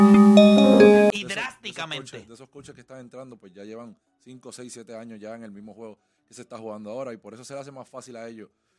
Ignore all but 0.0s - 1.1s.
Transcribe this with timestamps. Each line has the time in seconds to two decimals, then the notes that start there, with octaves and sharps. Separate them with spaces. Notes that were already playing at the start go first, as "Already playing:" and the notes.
Already playing: G3 G#3
0.14 G#3
0.37 D#5
0.57 C#4 D#5
0.64 C4
0.73 A#3
0.80 G#3 G#4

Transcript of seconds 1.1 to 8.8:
Y de esos- de esos drásticamente. coaches- De esos, coaches que están entrando, pues ya llevan 5, 6, 7 años ya en el mismo juego que se está jugando ahora y por eso se le hace más fácil a ellos.